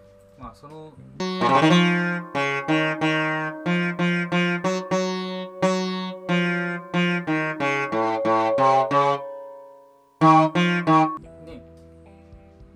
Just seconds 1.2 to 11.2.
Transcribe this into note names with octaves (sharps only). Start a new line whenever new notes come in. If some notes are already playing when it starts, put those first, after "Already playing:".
Already playing: F#3
A#2
C3
C#3
D#3
F3
C#3
D#3
D#3
F3
F3
F3
F#3
F#3
F#3
F3
F3
D#3
C#3
A2
A2
C3
C#3
D#3
F3
D#3